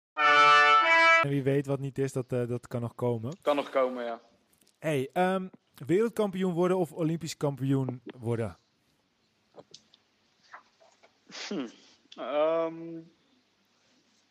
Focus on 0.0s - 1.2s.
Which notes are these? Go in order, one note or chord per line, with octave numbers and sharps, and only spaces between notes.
D4 A4 D5 F#5
E4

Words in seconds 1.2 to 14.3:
En wie weet wat niet is, dat, eh, dat kan nog komen. Kan nog komen, ja. Hey, ehm, wereldkampioen worden of olympisch kampioen worden? Ehm, zie- ah,